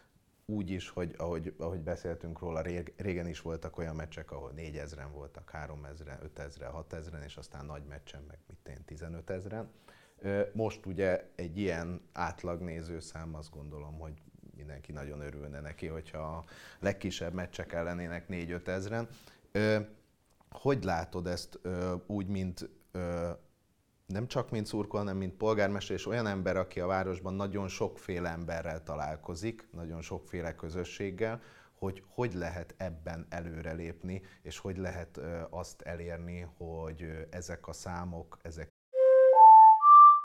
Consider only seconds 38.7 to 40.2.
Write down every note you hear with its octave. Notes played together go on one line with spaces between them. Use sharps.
C5
A5
D6